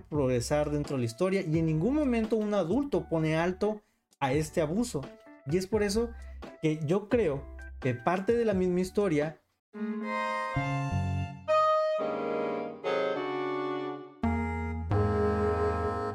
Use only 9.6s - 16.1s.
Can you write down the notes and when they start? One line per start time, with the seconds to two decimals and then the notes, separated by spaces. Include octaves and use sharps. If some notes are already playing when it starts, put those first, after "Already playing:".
9.74 G#3 A3
10.04 C5 D#5 A#5
10.56 C#3 F5 A5
10.91 F#2 C#3
11.48 D#5
11.99 G2 D#3 G3 G#3 A#3 C#4
12.84 C3 D#3 F#3 G#4 A4 C5
13.15 C#3 D4 F#4
14.23 E2 A#3 G#4 A#4
14.91 G#2 G#3 A#3 C4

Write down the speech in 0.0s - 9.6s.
progresar dentro de la historia y en ningún momento un adulto pone alto a este abuso. Y es por eso que yo creo que parte de la misma historia